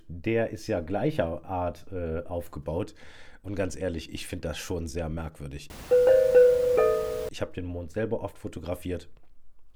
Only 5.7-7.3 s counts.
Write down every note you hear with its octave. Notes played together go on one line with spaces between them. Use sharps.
B4
C5 D#5
B4
A4 D#5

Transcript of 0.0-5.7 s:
Der ist ja gleicher Art äh, aufgebaut. Und ganz ehrlich, ich finde das schon sehr merkwürdig.